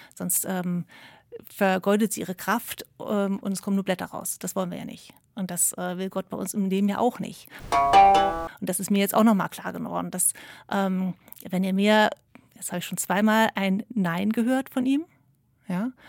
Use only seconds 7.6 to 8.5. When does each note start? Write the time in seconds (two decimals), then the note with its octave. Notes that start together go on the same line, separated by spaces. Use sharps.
7.72 C#3
7.93 G3
8.15 E3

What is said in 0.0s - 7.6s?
Sonst ähm, vergeudet sie ihre Kraft ähm, und es kommen nur Blätter raus. Das wollen wir ja nicht. Und das äh, will Gott bei uns im Leben ja auch nicht.